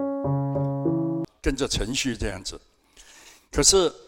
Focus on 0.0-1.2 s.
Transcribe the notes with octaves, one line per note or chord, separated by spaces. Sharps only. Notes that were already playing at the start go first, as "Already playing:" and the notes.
Already playing: C#4
C#3
C#3
E3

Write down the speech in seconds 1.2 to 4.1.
跟着程序这样子。可是